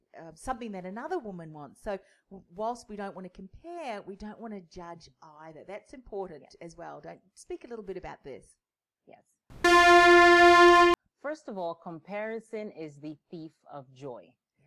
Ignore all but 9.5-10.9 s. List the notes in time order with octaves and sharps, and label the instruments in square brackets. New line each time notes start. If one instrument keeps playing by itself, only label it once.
[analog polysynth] F4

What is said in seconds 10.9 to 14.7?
First of all, comparison is the thief of joy.